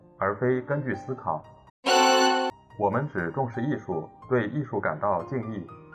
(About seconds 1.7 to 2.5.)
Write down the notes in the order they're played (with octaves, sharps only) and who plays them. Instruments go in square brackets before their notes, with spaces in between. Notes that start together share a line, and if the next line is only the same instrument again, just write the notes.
[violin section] C4 F#4 A4 F#6